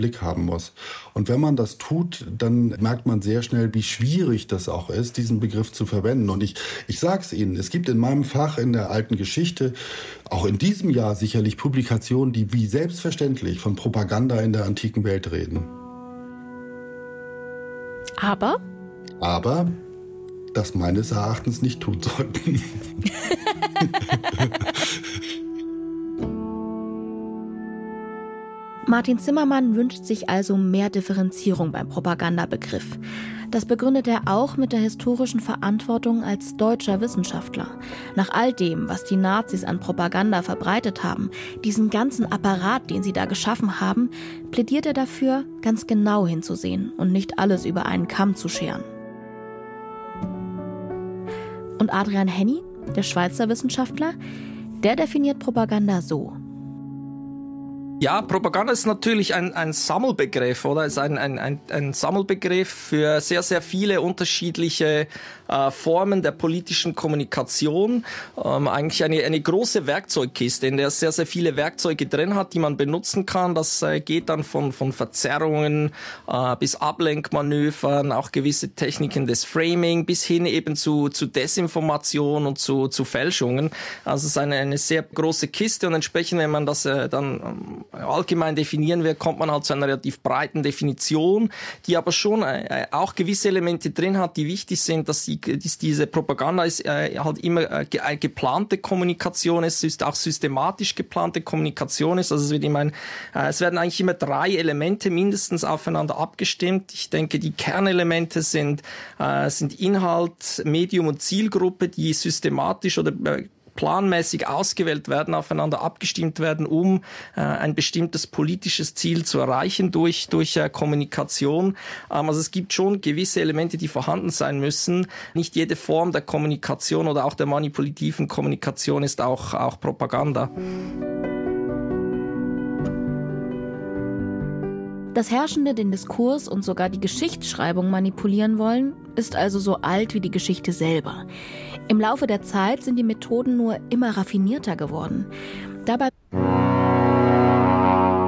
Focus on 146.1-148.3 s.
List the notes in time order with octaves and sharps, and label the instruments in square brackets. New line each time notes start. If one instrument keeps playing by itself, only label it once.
[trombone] F#2 [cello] B2 F#3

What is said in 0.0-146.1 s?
Blick haben muss. Und wenn man das tut, dann merkt man sehr schnell, wie schwierig das auch ist, diesen Begriff zu verwenden. Und ich, ich sage es Ihnen, es gibt in meinem Fach in der alten Geschichte auch in diesem Jahr sicherlich Publikationen, die wie selbstverständlich von Propaganda in der antiken Welt reden. Aber? Aber das meines Erachtens nicht tun sollten. Martin Zimmermann wünscht sich also mehr Differenzierung beim Propagandabegriff. Das begründet er auch mit der historischen Verantwortung als deutscher Wissenschaftler. Nach all dem, was die Nazis an Propaganda verbreitet haben, diesen ganzen Apparat, den sie da geschaffen haben, plädiert er dafür, ganz genau hinzusehen und nicht alles über einen Kamm zu scheren. Und Adrian Henny, der Schweizer Wissenschaftler, der definiert Propaganda so. Ja, Propaganda ist natürlich ein, ein Sammelbegriff, oder? Ist ein, ein, ein, ein Sammelbegriff für sehr, sehr viele unterschiedliche äh, Formen der politischen Kommunikation. Ähm, eigentlich eine, eine große Werkzeugkiste, in der es sehr, sehr viele Werkzeuge drin hat, die man benutzen kann. Das äh, geht dann von, von Verzerrungen äh, bis Ablenkmanövern, auch gewisse Techniken des Framing bis hin eben zu, zu Desinformation und zu, zu Fälschungen. Also es ist eine, eine sehr große Kiste und entsprechend, wenn man das äh, dann ähm, allgemein definieren will, kommt man halt zu einer relativ breiten Definition, die aber schon äh, auch gewisse Elemente drin hat, die wichtig sind, dass die die, diese Propaganda ist äh, halt immer äh, äh, geplante Kommunikation, es ist auch systematisch geplante Kommunikation ist. Also es wird immer ein, äh, es werden eigentlich immer drei Elemente mindestens aufeinander abgestimmt. Ich denke, die Kernelemente sind, äh, sind Inhalt, Medium und Zielgruppe, die systematisch oder äh, planmäßig ausgewählt werden, aufeinander abgestimmt werden, um äh, ein bestimmtes politisches Ziel zu erreichen durch, durch äh, Kommunikation. Ähm, also es gibt schon gewisse Elemente, die vorhanden sein müssen. Nicht jede Form der Kommunikation oder auch der manipulativen Kommunikation ist auch, auch Propaganda. Dass Herrschende den Diskurs und sogar die Geschichtsschreibung manipulieren wollen, ist also so alt wie die Geschichte selber. Im Laufe der Zeit sind die Methoden nur immer raffinierter geworden. Dabei